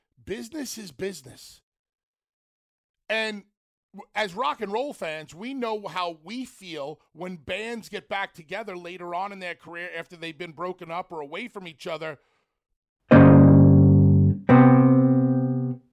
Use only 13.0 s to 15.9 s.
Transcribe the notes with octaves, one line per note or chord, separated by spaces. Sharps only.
G2 D3 A#3 C#4 C5 D#5
C3 B3 C4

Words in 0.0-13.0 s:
Business is business. And as rock and roll fans, we know how we feel when bands get back together later on in their career after they've been broken up or away from each other.